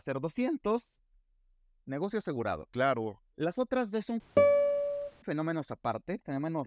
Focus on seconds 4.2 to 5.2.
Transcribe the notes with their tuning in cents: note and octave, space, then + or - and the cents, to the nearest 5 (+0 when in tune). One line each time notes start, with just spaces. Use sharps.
D5 -40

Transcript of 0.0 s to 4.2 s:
ser 200, negocio asegurado. Claro. Las otras dos son